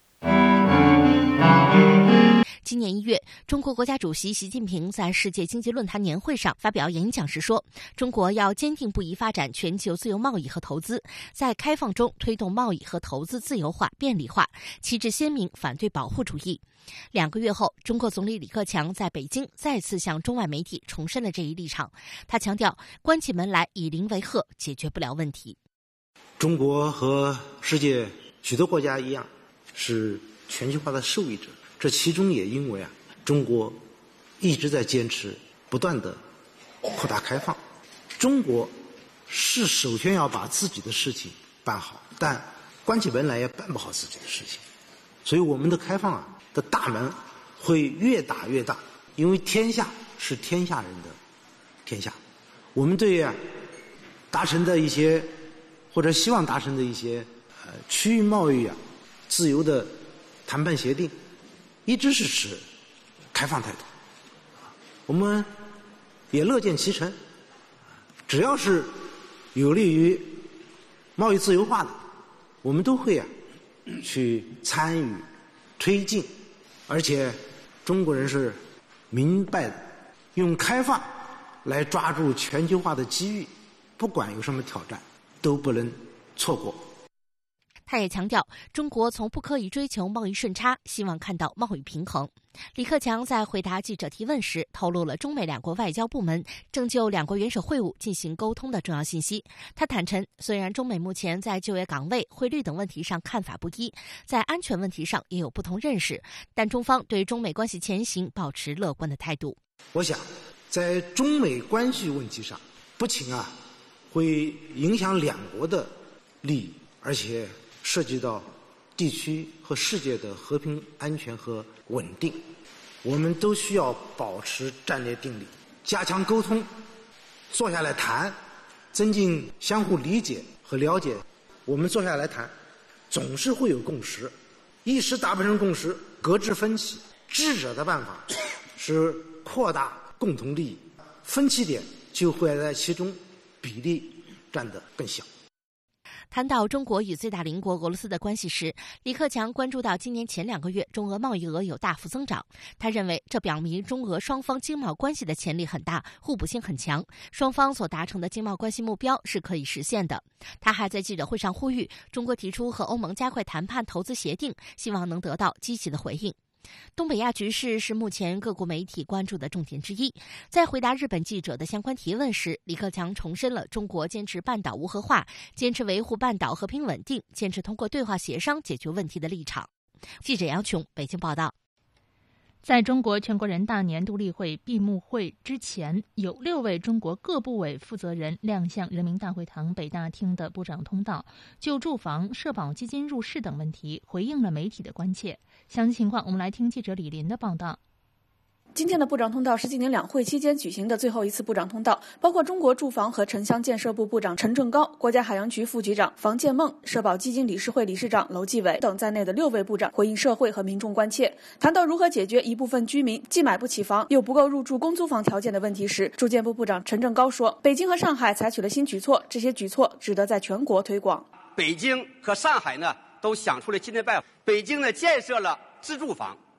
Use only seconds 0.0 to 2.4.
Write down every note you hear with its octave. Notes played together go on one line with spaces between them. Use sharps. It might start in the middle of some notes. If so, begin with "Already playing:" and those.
E2 G3 E4
F2 D3 C#4
C4
C#3 E3 F#3
D#3 F#3 G3
A#3 C4 G#4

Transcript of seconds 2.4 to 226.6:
今年一月，中国国家主席习近平在世界经济论坛年会上发表演讲时说：“中国要坚定不移发展全球自由贸易和投资，在开放中推动贸易和投资自由化便利化，旗帜鲜明反对保护主义。”两个月后，中国总理李克强在北京再次向中外媒体重申了这一立场。他强调：“关起门来以邻为壑，解决不了问题。”中国和世界许多国家一样，是全球化的受益者。这其中也因为啊，中国一直在坚持不断的扩大开放。中国是首先要把自己的事情办好，但关起门来也办不好自己的事情，所以我们的开放啊的大门会越打越大，因为天下是天下人的天下，我们对啊达成的一些或者希望达成的一些呃区域贸易啊自由的谈判协定，一直是持开放态度，我们也乐见其成，只要是有利于贸易自由化的。我们都会啊，去参与推进，而且中国人是明白的，用开放来抓住全球化的机遇，不管有什么挑战，都不能错过。他也强调，中国从不刻意追求贸易顺差，希望看到贸易平衡。李克强在回答记者提问时，透露了中美两国外交部门正就两国元首会晤进行沟通的重要信息。他坦陈，虽然中美目前在就业岗位、汇率等问题上看法不一，在安全问题上也有不同认识，但中方对中美关系前行保持乐观的态度。我想，在中美关系问题上，不请啊会影响两国的利益，而且。涉及到地区和世界的和平、安全和稳定，我们都需要保持战略定力，加强沟通，坐下来谈，增进相互理解和了解。我们坐下来谈，总是会有共识。一时达不成共识，搁置分歧，智者的办法是扩大共同利益，分歧点就会在其中比例占得更小。谈到中国与最大邻国俄罗斯的关系时，李克强关注到今年前两个月中俄贸易额有大幅增长。他认为这表明中俄双方经贸关系的潜力很大，互补性很强，双方所达成的经贸关系目标是可以实现的。他还在记者会上呼吁中国提出和欧盟加快谈判投资协定，希望能得到积极的回应。东北亚局势是目前各国媒体关注的重点之一。在回答日本记者的相关提问时，李克强重申了中国坚持半岛无核化、坚持维护半岛和平稳定、坚持通过对话协商解决问题的立场。记者杨琼北京报道。在中国全国人大年度例会闭幕会之前，有六位中国各部委负责人亮相人民大会堂北大厅的部长通道，就住房、社保基金入市等问题回应了媒体的关切。详细情况，我们来听记者李林的报道。今天的部长通道是今年两会期间举行的最后一次部长通道，包括中国住房和城乡建设部部长陈正高、国家海洋局副局长房建梦、社保基金理事会理事长楼继伟等在内的六位部长回应社会和民众关切，谈到如何解决一部分居民既买不起房又不够入住公租房条件的问题时，住建部部长陈正高说：“北京和上海采取了新举措，这些举措值得在全国推广。北京和上海呢都想出了新的办法，北京呢建设了自住房，